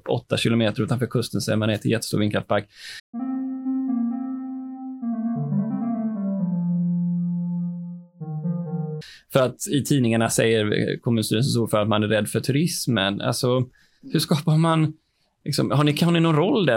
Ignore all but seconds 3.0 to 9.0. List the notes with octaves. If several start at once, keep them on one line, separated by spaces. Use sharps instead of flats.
A#3
C4
C4
A#3
C4
A#3
A3
A#3
D3
G3
A3
C4
A#3
A3
G3
F3
D#3
F3
D#3